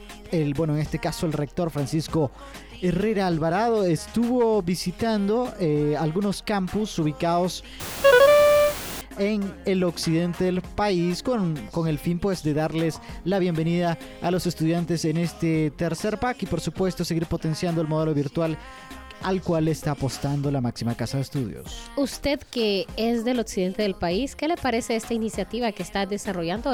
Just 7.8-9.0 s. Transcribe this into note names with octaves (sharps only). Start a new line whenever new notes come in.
C#5
B4
C#5
D5